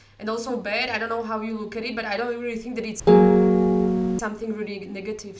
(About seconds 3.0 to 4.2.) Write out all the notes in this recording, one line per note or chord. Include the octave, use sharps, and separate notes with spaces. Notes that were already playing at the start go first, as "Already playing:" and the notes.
F#3 A#3 G#4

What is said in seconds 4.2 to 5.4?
something really negative.